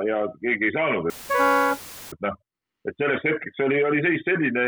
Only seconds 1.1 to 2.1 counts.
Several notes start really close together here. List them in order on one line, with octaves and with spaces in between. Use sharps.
C#5 B4 C#4